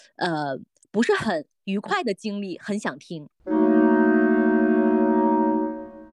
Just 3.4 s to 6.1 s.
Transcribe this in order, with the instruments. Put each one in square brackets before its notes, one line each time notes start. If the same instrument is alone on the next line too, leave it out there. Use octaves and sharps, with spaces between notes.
[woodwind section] F#3 A3 A#3 D#4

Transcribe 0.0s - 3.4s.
呃，不是很愉快的经历，很想听。